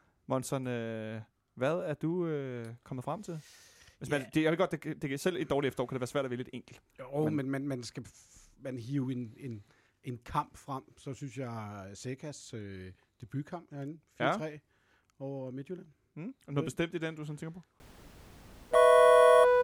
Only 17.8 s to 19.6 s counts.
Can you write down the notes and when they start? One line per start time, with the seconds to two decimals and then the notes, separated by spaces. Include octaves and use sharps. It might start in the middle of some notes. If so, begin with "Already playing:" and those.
18.74 B4 D#5 E5 C#6